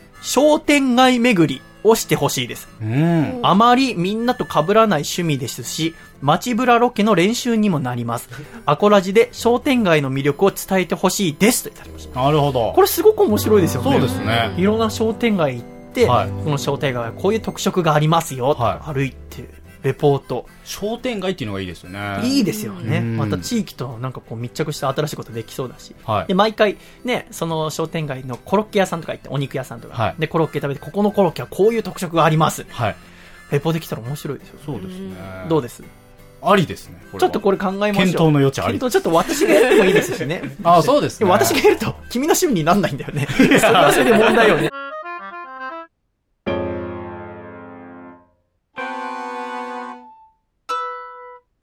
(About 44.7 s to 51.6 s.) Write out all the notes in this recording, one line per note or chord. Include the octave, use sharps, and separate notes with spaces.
C#4
D#5
F4
G3
F4
C4
C4
E4
F2 G#2 F3 C#5 D7 G7
B3 C4 F#4 B4 C5 G5 A5
B4 E6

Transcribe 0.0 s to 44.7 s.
商店街巡りをしてほしいです。うん。あまりみんなと被らない趣味ですし、街ブラロケの練習にもなります。アコラジで商店街の魅力を伝えてほしいです。といただきました。なるほど。これすごく面白いですよね。そうですね。いろんな商店街行って、はいこの商店街はこういう特色がありますよ、はい歩いて、レポート。商店街っていうのがいいですよね。いいですよね。うんまた地域となんかこう密着した新しいことできそうだし。はいで、毎回ね、その商店街のコロッケ屋さんとか行って、お肉屋さんとか、はいで、コロッケ食べて、ここのコロッケはこういう特色があります。はい。レポできたら面白いですよ。そうですね。どうです？ありですね。これはちょっとこれ考えましょう。検討の余地あり検討ちょっと私がやってもいいですしね。あそうですねも私がやると、君の趣味になんないんだよね。それはそれで問題よね。